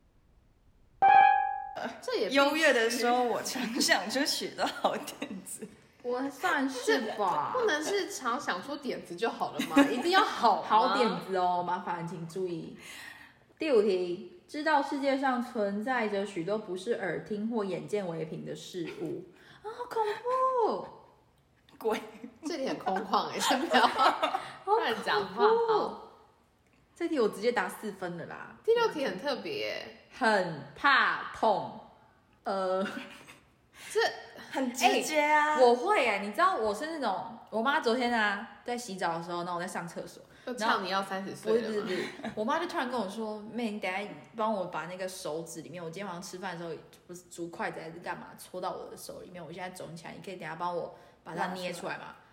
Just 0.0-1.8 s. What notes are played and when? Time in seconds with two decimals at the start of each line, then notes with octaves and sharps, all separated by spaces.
1.02 G5
1.08 G#5
1.15 G5
1.21 G#5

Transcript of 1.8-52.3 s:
这也优越的说？我常想出许多好点子，我算是吧。不能是常想出点子就好了吗？一定要好好点子哦，麻烦请注意。第五题，知道世界上存在着许多不是耳听或眼见为凭的事物啊，好恐怖！鬼，这里很空旷哎，先不要乱讲话。好。这题我直接答四分的啦。第六题很特别，很怕痛。呃，这很直接啊！我会哎，你知道我是那种，我妈昨天啊在洗澡的时候，那我在上厕所，然后你要三十岁，不是不是不是，我妈就突然跟我说：“妹，你等下帮我把那个手指里面，我今天晚上吃饭的时候不是竹筷子还是干嘛戳到我的手里面，我现在肿起来，你可以等下帮我把它捏出来吗？”